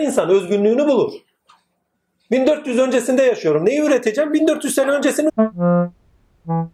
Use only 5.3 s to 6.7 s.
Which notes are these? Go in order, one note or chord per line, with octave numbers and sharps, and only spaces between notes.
A3
F3
E3